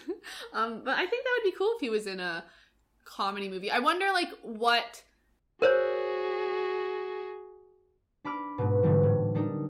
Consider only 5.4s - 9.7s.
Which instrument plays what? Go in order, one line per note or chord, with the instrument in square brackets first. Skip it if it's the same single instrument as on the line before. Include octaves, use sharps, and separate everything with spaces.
[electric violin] F#4 G#4 [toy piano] A#4 C5 C#5
[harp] D4 B5 D6 F6 D7
G#2 B2
G#2 D3 E3 F#3 G3 C4
A2
G3 D4 D#4 A#4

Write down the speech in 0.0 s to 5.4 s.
Um, but I think that would be cool if he was in a comedy movie. I wonder, like, what,